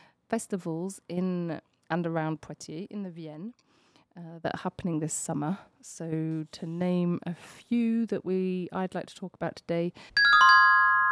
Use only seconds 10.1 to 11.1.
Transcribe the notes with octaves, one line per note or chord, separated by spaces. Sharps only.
G#6
F6
D#6
C6
G#6